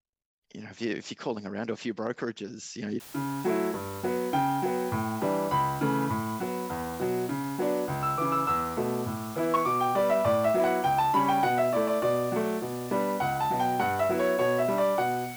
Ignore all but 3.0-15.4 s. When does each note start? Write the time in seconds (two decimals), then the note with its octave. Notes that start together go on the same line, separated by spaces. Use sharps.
3.14 C#3
3.44 F#3 A3 E4
3.74 G2
4.03 F#3 B3
4.33 C#3 G5
4.62 F#3 B3
4.92 A2
5.21 E3 G3 D4
5.51 C#2 B5
5.81 C#3 E3 A3
6.10 A2
6.40 F#3 B3
6.70 E2
6.99 B2 F#3
7.29 C#3
7.58 F#3 B3 D4
7.88 C#2
8.03 E6
8.17 C#3 E3 D6
8.32 E6
8.47 E2 E6
8.77 B2 A3
9.06 A2
9.36 E3 B3 E4
9.54 C#6
9.65 B2 D6
9.80 G5
9.95 G3 B3 D5
10.10 E5
10.25 A2 D5
10.44 E5
10.54 F#3 B3 E4
10.64 F#5
10.84 C#2 G5
10.98 A5
11.13 C#3 G3 C#4 B5
11.28 G5
11.43 B2 F#5
11.58 E5
11.72 A3 E4 D5
11.87 D5
12.02 B2 D5
12.32 F#3 A3
12.61 B2
12.91 G3 B3 D4
13.20 C#2 F#5
13.40 A5
13.50 B2 F#3
13.60 G5
13.79 G2 F#5
13.99 E5
14.09 F#3 B3 E4
14.19 C#5
14.38 B2 C#5
14.58 E5
14.68 G3 D4
14.78 D5
14.98 B2 F#5